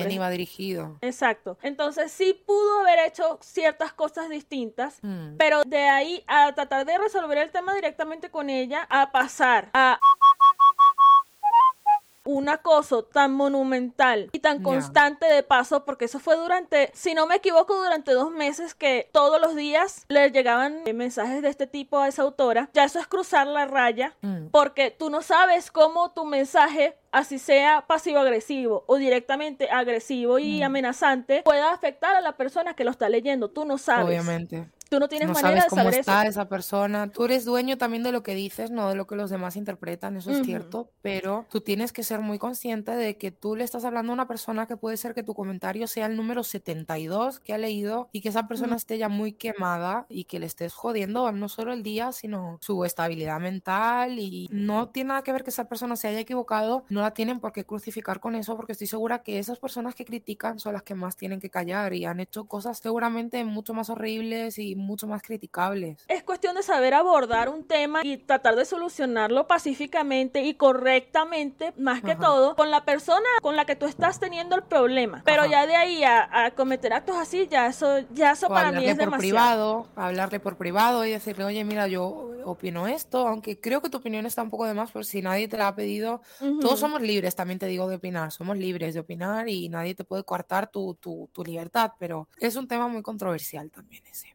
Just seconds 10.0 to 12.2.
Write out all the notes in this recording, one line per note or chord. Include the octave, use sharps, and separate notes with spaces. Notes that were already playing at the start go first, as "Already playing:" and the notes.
C#6
C#6
C#6
C#6
C#6
C#6
G#5
A#5
C6
G#5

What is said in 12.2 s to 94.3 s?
un acoso tan monumental y tan constante de paso, porque eso fue durante, si no me equivoco, durante dos meses que todos los días le llegaban mensajes de este tipo a esa autora. Ya eso es la raya, Mm. porque tú no sabes cómo tu mensaje así sea pasivo-agresivo o directamente agresivo y Mm. amenazante, pueda afectar a la persona que lo está leyendo. Tú no sabes. Obviamente. Tú no tienes no manera sabes de cómo saber está eso. esa persona. Tú eres dueño también de lo que dices, no de lo que los demás interpretan, eso es Ujú. cierto, pero tú tienes que ser muy consciente de que tú le estás hablando a una persona que puede ser que tu comentario sea el número 72 que ha leído y que esa persona Ujú. esté ya muy quemada y que le estés jodiendo no solo el día, sino su estabilidad mental y no tiene nada que ver que esa persona se haya equivocado, no la tienen por qué crucificar con eso porque estoy segura que esas personas que critican son las que más tienen que callar y han hecho cosas seguramente mucho más horribles y mucho más criticables. Es cuestión de saber abordar un tema y tratar de solucionarlo pacíficamente y correctamente, más que Ajá. todo, con la persona con la que tú estás teniendo el problema. Pero Ajá. ya de ahí a, a cometer actos así, ya eso, ya eso O para mí hablarle es por demasiado. privado, hablarle por privado y decirle, oye, mira, yo opino esto, aunque creo que tu opinión está un poco de más, pero si nadie te la ha pedido, Ujú. todos somos libres, también te digo, de opinar, somos libres de opinar y nadie te puede coartar tu, tu, tu libertad, pero es un tema muy controversial también ese.